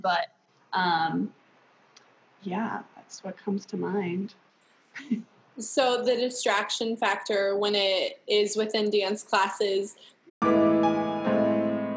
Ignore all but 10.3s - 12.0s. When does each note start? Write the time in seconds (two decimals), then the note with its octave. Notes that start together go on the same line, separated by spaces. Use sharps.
10.42 A2 E3 G#3 B3 E4 D6
10.83 G#5
11.24 A2 G#3 C4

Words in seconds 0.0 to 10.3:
But, um, yeah, that's what comes to mind. so the distraction factor when it is within dance classes,